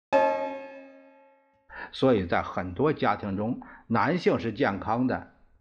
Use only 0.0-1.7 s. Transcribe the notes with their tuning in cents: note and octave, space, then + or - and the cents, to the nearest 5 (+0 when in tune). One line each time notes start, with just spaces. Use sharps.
C#4 -40 D#5 +0 A5 -35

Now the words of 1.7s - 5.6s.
所以在很多家庭中，男性是健康的，